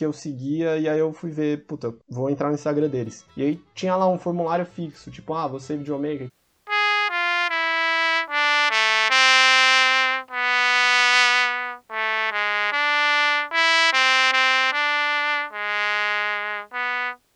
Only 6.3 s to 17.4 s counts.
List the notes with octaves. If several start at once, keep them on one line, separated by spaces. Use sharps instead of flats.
G#4
F4
E4
D4
A3
C4
B3
A3
G#3
D4
E4
C4
C4
D4
G#3
B3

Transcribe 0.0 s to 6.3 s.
eu seguia, e aí eu fui ver, puta, vou entrar no Instagram deles. E aí tinha lá um formulário fixo, tipo, ah, você é videomaker,